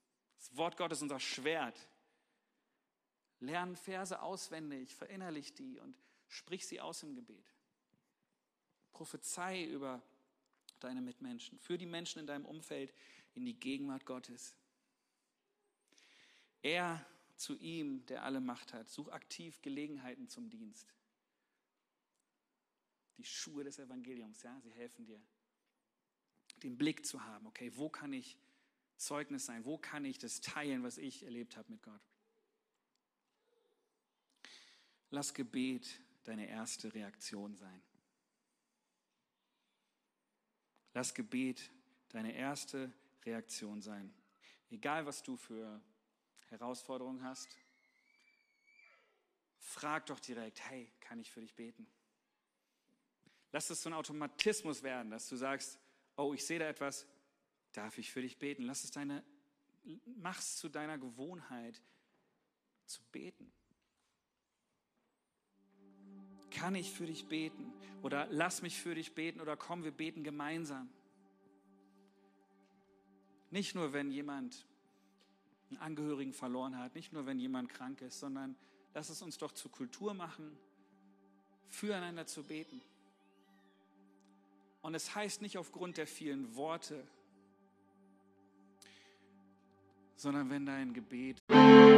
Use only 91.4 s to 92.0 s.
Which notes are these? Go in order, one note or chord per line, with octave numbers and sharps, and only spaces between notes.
D3 A3 C4 A4